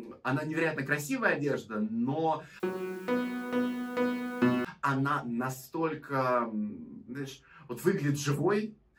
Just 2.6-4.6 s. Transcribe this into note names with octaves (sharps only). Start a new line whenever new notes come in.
F#3
B3
B3
B3
B2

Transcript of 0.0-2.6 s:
Она невероятно красивая одежда, но